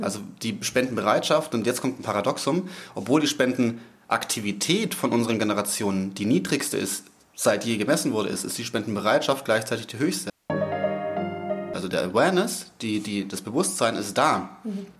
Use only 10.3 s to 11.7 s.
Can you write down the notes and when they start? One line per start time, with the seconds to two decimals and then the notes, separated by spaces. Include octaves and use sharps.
10.50 G2 D#3 C#5
10.61 D#5
10.72 F5
10.83 D#5
11.17 G2 F3 F5
11.50 D#5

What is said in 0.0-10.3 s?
Also die Spendenbereitschaft und jetzt kommt ein Paradoxum, obwohl die Spendenaktivität von unseren Generationen die niedrigste ist, seit je gemessen wurde, ist, ist die Spendenbereitschaft gleichzeitig die höchste.